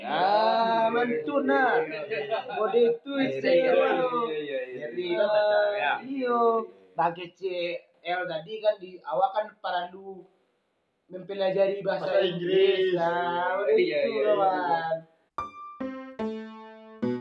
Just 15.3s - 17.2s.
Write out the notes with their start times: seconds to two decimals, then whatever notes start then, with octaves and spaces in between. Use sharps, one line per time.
15.38 D6
15.80 C4
16.19 A3
17.02 B2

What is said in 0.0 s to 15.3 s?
Ah, mantu nah. Mode itu Iya, istilah. Ngeri lah macam ya. Iyo, bagi CL tadi kan di awak kan paralu mempelajari bahasa, Bahasa Inggris. Nah, Iya, itu iya, iya.